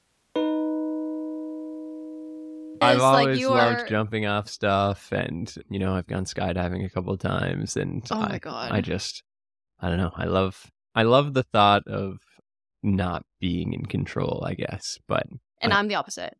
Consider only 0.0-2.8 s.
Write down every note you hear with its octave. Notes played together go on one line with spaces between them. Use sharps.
D#4 B4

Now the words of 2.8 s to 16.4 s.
I've always like you loved are. jumping off stuff, and you know I've gone skydiving a couple of times, and Oh my I, God. I just I don't know. I love I love the thought of not being in control. I guess, but and I- I'm the opposite.